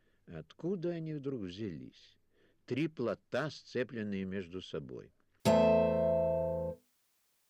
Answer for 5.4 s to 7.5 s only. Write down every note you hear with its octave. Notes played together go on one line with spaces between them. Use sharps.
E2 A3 C5 E5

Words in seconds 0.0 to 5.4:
Откуда они вдруг взялись? Три плота, сцепленные между собой.